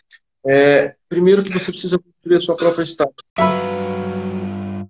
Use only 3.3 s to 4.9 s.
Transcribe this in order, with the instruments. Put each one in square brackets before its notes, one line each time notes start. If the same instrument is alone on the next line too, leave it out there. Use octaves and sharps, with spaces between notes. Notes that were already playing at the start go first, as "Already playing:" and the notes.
[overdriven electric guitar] G2 F4 [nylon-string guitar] F#3 B4 [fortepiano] E5 B5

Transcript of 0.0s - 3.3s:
é, primeiro que você precisa construir a sua própria estrada,